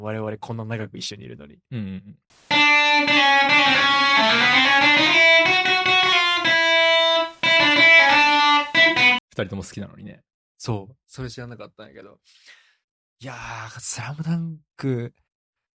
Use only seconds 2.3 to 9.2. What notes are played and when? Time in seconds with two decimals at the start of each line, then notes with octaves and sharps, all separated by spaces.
2.51 D4
3.08 D4
3.17 C#4
3.49 D4
3.59 C#4
3.66 C4
3.74 C#4
4.17 A3
4.29 A#3
4.40 B3
4.53 C4
4.65 C#4
4.82 D4
4.97 D#4
5.06 F4
5.14 E4
5.46 F#4
5.66 F#4
5.86 F#4
6.03 F#4
6.12 F4
6.45 E4
7.44 E4
7.60 D4
7.76 E4
7.99 C#4
8.09 D4
8.75 E4
8.97 B3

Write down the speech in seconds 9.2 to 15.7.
二人とも好きなのにね。そう。それ知らなかったんやけど。いやー、スラムダンク、